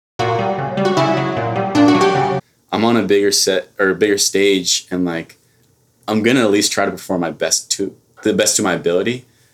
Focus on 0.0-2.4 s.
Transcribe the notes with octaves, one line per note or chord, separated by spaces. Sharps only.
A#2 F#4
G3
C#3
G3
F#4
C#3 E4
F#3
A#2
G3
A#2 D4
F#4
F#3
G4
C#3